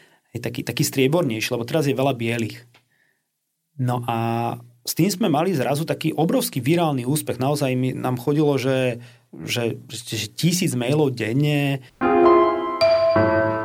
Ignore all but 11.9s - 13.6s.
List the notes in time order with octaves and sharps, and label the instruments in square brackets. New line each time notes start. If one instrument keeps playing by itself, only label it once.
[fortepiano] C4 F4 G#4
E4 C6
[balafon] E5
[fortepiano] A2